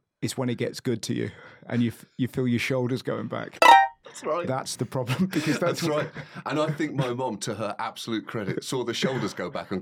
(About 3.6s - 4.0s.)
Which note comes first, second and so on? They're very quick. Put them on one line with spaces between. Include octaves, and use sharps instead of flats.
E5 B5 A#5 G5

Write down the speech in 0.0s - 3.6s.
it's when it gets good to you and you f- you feel your shoulders going back.